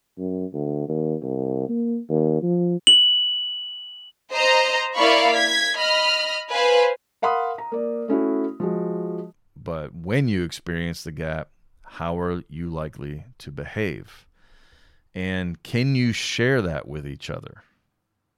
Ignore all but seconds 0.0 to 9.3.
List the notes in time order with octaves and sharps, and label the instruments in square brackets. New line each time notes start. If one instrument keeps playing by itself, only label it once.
[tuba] F#2
D2
D#2
C2
A#3
D#2
F3
[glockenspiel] F#7
[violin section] C5 D#5 A#5
A#3 E4 D5 F5 B5 C#6
G#6 B6
D#5 B5 F6
B4 C5 F5 G#5
[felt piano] A#4 F5 F#5 B5 C6 D#6
A#5
A#3 D5
A3 C#4 E4 F#4
F3 G#3 F#4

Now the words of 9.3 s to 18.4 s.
but when you experience the gap, how are you likely to behave? And can you share that with each other?